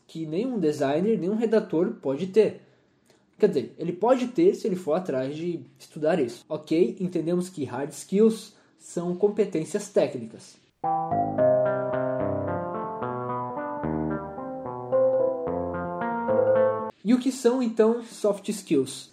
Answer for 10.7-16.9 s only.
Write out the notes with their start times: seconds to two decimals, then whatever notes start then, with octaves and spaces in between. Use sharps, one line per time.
10.84 E3 G5
11.11 G#1 F5
11.38 C3 D#5
11.65 G3
11.93 C3
12.20 G2
12.48 F3
12.74 A3
13.02 B2
13.29 B3
13.57 D4
13.83 D#2
14.10 G3
14.38 C4
14.65 B2
14.92 C4 C5
15.13 C5
15.20 E4 B4
15.47 F2
15.74 F3
16.01 A#3
16.28 A2 C5
16.37 B4
16.47 C5
16.55 A3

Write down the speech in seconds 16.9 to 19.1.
E o que são então soft skills?